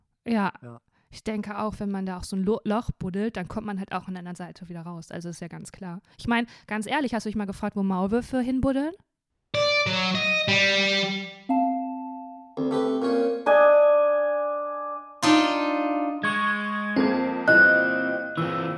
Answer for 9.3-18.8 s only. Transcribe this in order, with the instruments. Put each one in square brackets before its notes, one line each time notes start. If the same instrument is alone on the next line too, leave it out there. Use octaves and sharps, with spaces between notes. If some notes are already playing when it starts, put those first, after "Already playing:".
[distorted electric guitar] D5
F#3
D#5
G3
[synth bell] C4 F5 A5
[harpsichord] D2 [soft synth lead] C4
[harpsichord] A3 G4 B4
[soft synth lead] C4
[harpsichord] A#2 C#4 C#5
[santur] D4 D#5 G#5
[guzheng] D4 D#4 F4
[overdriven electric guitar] G#3 [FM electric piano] C#6 G#6
[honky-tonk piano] F2 A#3 G#6 [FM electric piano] C4
[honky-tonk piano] A#2 E3 G3 [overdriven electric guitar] C4 [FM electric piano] D#5 [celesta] F#6
[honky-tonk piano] A#2 [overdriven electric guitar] E3 C4 [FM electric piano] E6